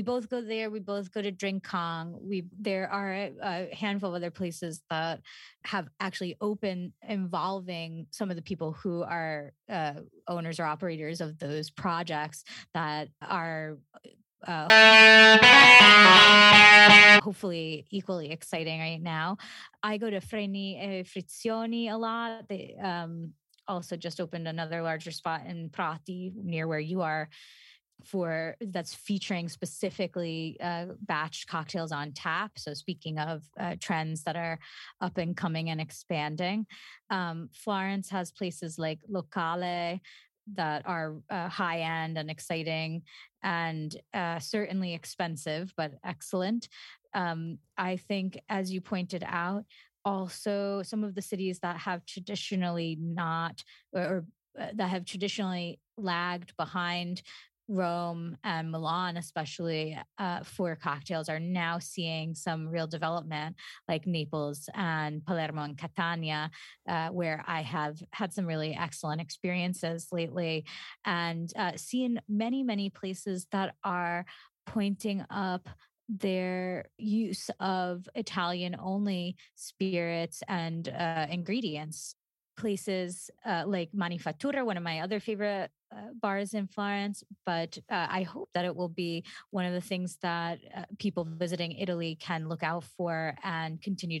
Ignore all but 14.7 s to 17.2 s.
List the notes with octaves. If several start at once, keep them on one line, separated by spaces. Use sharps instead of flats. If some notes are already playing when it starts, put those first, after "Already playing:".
Already playing: A3
B3
C#4
B3
G#3
F#3
G#3
G#3
G#3